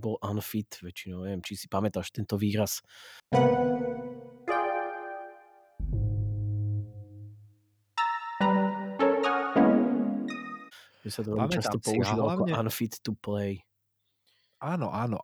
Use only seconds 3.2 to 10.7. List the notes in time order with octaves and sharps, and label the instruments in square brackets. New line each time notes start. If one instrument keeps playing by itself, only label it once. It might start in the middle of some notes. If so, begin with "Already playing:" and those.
[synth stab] G#1 C3 A#3 B3 B4 F#5
F4 G#4 D5 G5
[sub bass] G1
G#2
[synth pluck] A#5 E6 A6 A#6
G3 B4 A#5
C#4 A4 A#4 C#5
F#5 G#5 C#6 D#6 F6 A#6
E3 G#3 A#3 B3 C#4
D#6 A#6